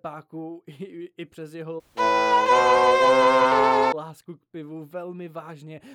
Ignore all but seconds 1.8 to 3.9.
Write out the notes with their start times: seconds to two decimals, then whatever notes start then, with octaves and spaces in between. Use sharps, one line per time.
1.98 A2 B4
2.49 B2 C5
3.00 C3
3.52 A4